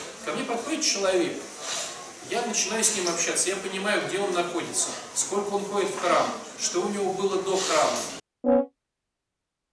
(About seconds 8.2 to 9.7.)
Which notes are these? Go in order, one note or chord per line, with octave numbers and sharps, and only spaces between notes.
B3 C#4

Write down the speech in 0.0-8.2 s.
Ко мне подходит человек, я начинаю с ним общаться, я понимаю, где он находится, сколько он ходит в храм, что у него было до храма,